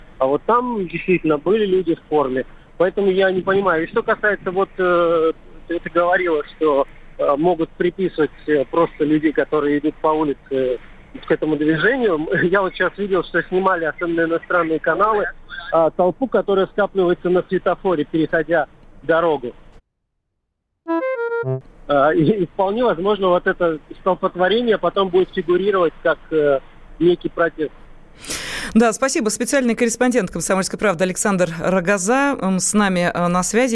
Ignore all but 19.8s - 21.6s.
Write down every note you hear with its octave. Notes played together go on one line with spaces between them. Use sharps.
E4
C5
A#4
A#4
C3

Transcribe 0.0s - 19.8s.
а вот там действительно были люди в форме. Поэтому я не понимаю. И что касается, вот э, ты, говорила, что э, могут приписывать э, просто людей, которые идут по улице к этому движению. Я вот сейчас видел, что снимали, особенно иностранные каналы, э, толпу, которая скапливается на светофоре, переходя дорогу.